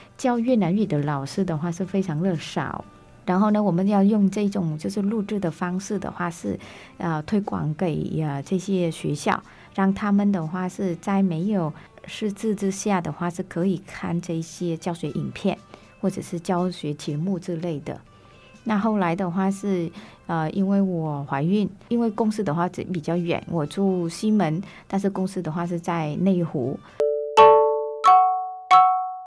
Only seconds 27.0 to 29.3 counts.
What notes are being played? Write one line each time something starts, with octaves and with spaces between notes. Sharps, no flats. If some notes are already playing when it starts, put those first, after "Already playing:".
Already playing: A4 D5
A4 D5 A5 C#6
F#5 C#6 E6
F#5 C#6 E6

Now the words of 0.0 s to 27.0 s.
教越南语的老师的话是非常的少，然后呢，我们要用这种就是录制的方式的话是，呃，推广给呃这些学校，让他们的话是在没有识字之下的话是可以看这些教学影片或者是教学节目之类的。那后来的话是，呃，因为我怀孕，因为公司的话比较远，我住西门，但是公司的话是在内湖，